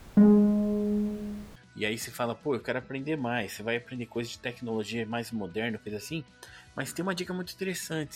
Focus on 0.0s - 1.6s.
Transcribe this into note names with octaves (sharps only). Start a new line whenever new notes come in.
G#3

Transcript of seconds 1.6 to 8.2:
E aí se fala, pô, eu quero aprender mais. Você vai aprender coisas de tecnologia mais moderna, coisa assim. Mas tem uma dica muito interessante.